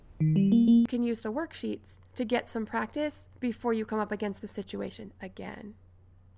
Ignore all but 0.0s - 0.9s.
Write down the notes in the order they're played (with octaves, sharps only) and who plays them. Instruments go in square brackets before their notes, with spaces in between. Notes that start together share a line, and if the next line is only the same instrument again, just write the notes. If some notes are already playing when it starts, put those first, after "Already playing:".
[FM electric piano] D#3
G3
A#3
A#3